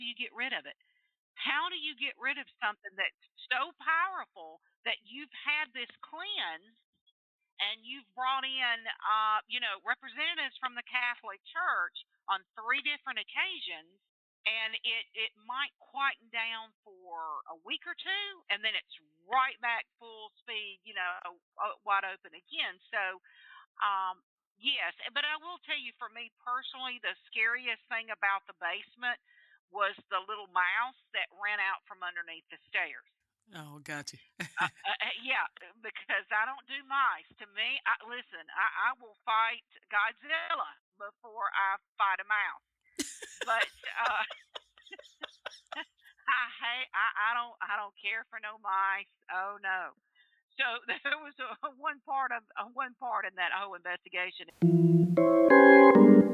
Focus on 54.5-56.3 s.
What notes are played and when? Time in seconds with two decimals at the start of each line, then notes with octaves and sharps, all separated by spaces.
54.62 E3 F3
55.17 E4 C5 C#5
55.50 C#4 G4 B4 C5 G#5 C6
55.95 G3 G#3 B3 D4 A#4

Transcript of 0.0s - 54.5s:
you get rid of it? How do you get rid of something that's so powerful that you've had this cleanse and you've brought in uh, you know representatives from the catholic church on three different occasions and it it might quieten down for a week or two and then it's right back full speed you know wide open again. So um yes but i will tell you for me personally the scariest thing about the basement was the little mouse that ran out from underneath the stairs oh, gotcha. uh, uh, yeah, because I don't do mice. To me, I, listen, I, I will fight Godzilla before I fight a mouse. but uh, I hate. I, I don't. I don't care for no mice. Oh no. So there was a, one part of one part in that whole investigation.